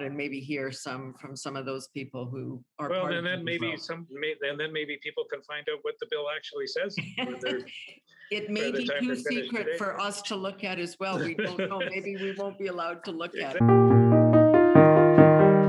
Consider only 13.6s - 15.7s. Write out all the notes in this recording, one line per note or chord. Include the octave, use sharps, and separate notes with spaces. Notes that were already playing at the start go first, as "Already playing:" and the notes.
Already playing: A#2
G4
A#2
D#4
D#4
F4
D#3
F4
D#3
G3